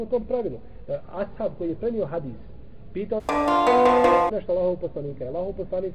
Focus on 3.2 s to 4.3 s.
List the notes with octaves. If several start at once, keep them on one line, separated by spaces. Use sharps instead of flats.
D3
F4
B3
F3
F3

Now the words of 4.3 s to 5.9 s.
nešto Allahov poslanika, Allahov poslanik